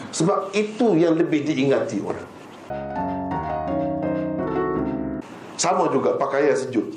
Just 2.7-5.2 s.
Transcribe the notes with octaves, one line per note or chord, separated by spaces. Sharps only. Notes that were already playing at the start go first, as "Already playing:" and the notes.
Already playing: C#2 C#3 D#5 F#5
F#5
F#2 C#3 F5 A5
D#2 D#3 F#5 A#5
F5
D#5 F#5
F#2 D#3 C#5 F5
F#2 D#3 C5 D#5
C2 C3 D#3 F#4
A4
F#4
C#2 C3 D#3